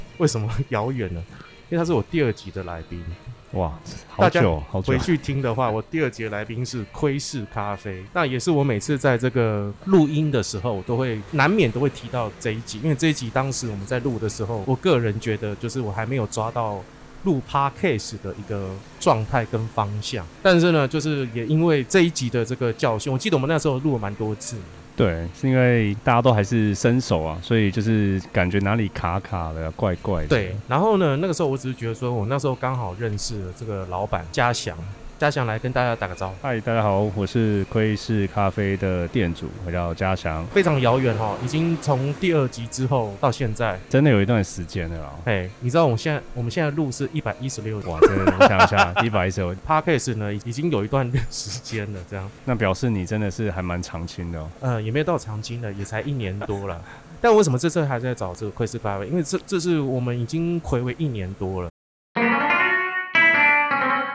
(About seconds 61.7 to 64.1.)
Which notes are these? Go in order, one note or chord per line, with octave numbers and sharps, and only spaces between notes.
A#3
B3
C#4
D4
F4
F#4
E4
D4
C#4
C4
C#4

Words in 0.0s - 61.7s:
为什么遥远呢？因为他是我第二集的来宾。哇，好久好久回，去听的话，我第二节来宾是窥视咖啡，那也是我每次在这个录音的时候，我都会难免都会提到这一集，因为这一集当时我们在录的时候，我个人觉得就是我还没有抓到。录 podcast 的一个 状态跟方向，但是呢，就是也因为这一集的这个教训，我记得我们那时候录了蛮多次，对，是因为大家都还是生手啊，所以就是感觉哪里卡卡的、怪怪的。对，然后呢，那个时候我只是觉得说，我那时候刚好认识了这个老板嘉祥，嘉祥来跟大家打个招呼。嗨，大家好，我是窥视咖啡的店主，我叫嘉祥。非常遥远哈，已经从第二集之后到现在，真的有一段时间了啦。哎，你知道我们现在我们现在录是一百一十六哇，真的我想一下， 一百一十六，，Podcast 呢已经有一段时间了，这样，那表示你真的是还蛮长青的哦。呃，也没有到长青的，也才一年多了。但为什么这次还在找这个窥视咖啡？因为这这是我们已经暌违一年多了。